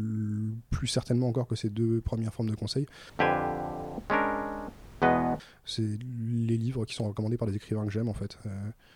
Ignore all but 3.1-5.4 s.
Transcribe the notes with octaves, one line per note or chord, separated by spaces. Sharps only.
F2 D3 G4 B4 C5 G#5
G#3 C#4 D4 A#4
E2 B2 G#3 B3 B4 D#5